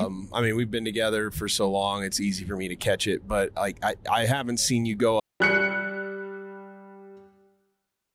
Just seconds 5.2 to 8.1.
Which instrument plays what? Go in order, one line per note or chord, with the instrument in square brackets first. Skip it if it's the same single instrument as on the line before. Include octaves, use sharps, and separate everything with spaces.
[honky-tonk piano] G3 F#6 C#7